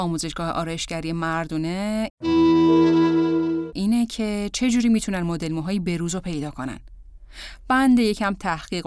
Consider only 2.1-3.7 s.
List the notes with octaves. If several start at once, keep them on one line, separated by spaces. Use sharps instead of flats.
E2 E4
A#4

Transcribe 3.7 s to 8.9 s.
اینه که چجوری می‌تونن مدل موهایی بروز رو پیدا کنن. بنده یکم تحقیق